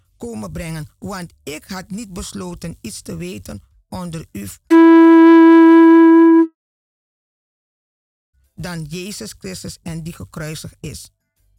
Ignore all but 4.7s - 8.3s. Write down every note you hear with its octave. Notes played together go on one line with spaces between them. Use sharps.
E4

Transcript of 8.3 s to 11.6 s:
dan Jezus Christus en die gekruisigd is.